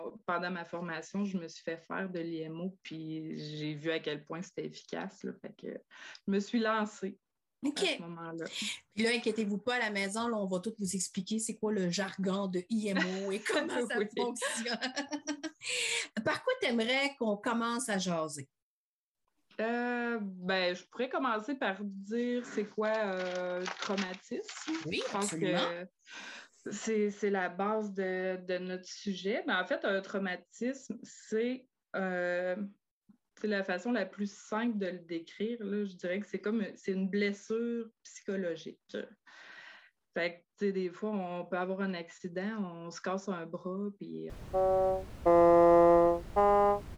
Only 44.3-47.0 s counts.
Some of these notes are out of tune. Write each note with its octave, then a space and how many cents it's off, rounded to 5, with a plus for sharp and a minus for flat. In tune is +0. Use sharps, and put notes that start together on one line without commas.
F#3 +35
F3 -35
G#3 -35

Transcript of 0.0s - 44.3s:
pendant ma formation, je me suis fait faire de l'IMO, puis j'ai vu à quel point c'était efficace. Fait que je me suis lancée. OK. À ce moment-là. Puis là, inquiétez-vous pas, à la maison, là, on va tout vous expliquer c'est quoi le jargon de IMO et comment ça fonctionne. Par quoi tu aimerais qu'on commence à jaser? Euh, ben, je pourrais commencer par dire c'est quoi euh, le traumatisme. Oui, je pense que c'est la base de, notre sujet. Ben, en fait, un traumatisme, c'est euh, c'est la façon la plus simple de le décrire. Là, je dirais que c'est comme c'est une blessure psychologique. Fait que, des fois, on peut avoir un accident, on se casse un bras, puis